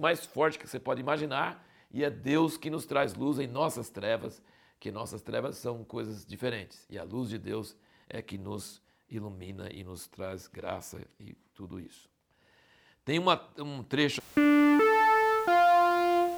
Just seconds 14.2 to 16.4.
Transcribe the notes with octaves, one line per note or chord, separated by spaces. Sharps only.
D4
A4
F4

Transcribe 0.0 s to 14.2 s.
mais forte que você pode imaginar. E é Deus que nos traz luz em nossas trevas, que nossas trevas são coisas diferentes. E a luz de Deus é que nos ilumina e nos traz graça e tudo isso. Tem uma, um trecho